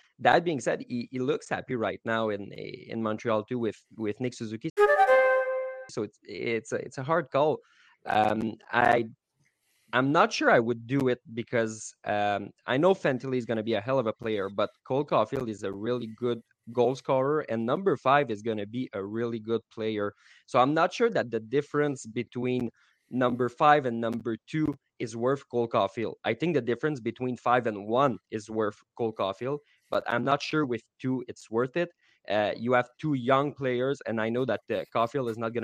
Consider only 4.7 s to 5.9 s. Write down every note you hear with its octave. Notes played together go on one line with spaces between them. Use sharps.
G#4
D5
G5
C5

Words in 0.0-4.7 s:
That being said, he, he looks happy right now in in Montreal too with with Nick Suzuki.